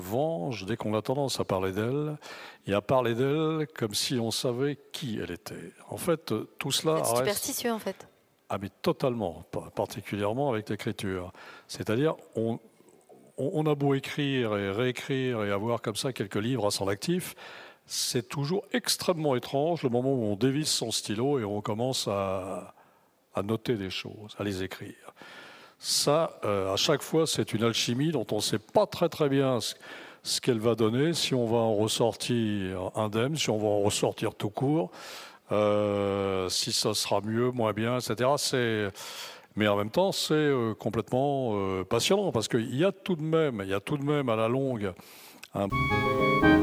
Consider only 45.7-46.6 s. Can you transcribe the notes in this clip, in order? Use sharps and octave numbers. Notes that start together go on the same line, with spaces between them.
D2 C3 C#6
G#2 C3 G#4
A2 C3
D3 G#3 C#6
E2 C#3 F#3 G#3 D#4 G5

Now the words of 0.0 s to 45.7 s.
venge dès qu'on a tendance à parler d'elle, et à parler d'elle comme si on savait qui elle était. En fait, tout cela... C'est superstitieux en fait. Ah mais totalement, particulièrement avec l'écriture. C'est-à-dire, on, a beau écrire et réécrire et avoir comme ça quelques livres à son actif, c'est toujours extrêmement étrange le moment où on dévisse son stylo et on commence à, noter des choses, à les écrire. Ça, euh, à chaque fois, c'est une alchimie dont on ne sait pas très très bien ce, qu'elle va donner, si on va en ressortir indemne, si on va en ressortir tout court, euh, si ça sera mieux, moins bien, etc. Mais en même temps, c'est euh, complètement passionnant parce qu'il y a tout de même, il y a tout de même à la longue un